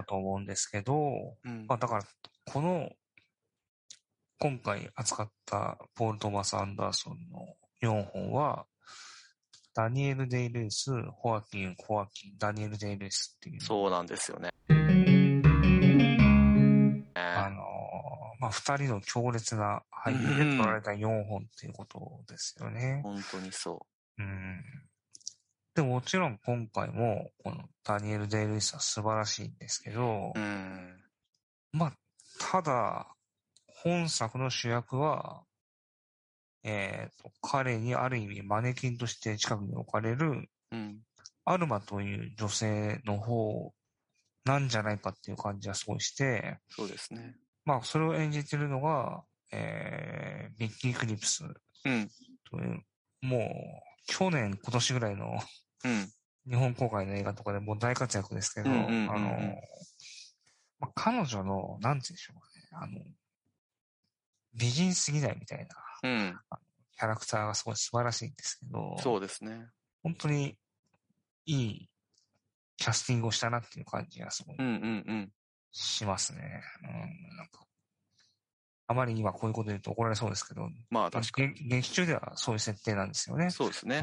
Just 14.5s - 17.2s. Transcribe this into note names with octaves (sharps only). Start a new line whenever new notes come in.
C#2 D#3
F#3
C#3 F#3
C#2 D#3
F#3
C#3 F#3
C#4
A#3
C#2 G#3
C#3